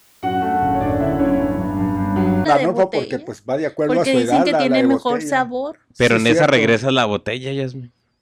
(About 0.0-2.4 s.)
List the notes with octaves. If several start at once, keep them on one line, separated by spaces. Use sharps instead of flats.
F#2 F#4 F#5
A3
F#1
C#5
F#1 D4 D5
D3 E4 E5
F#2 C#4 C#5
G2
G2
G2
G2
F#3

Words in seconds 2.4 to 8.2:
la de Arnulfo, botella. porque pues va de acuerdo Porque a su dicen edad. que la- la tiene mejor botella. sabor. Pero Sí, en esa regresa la botella, Yasmin.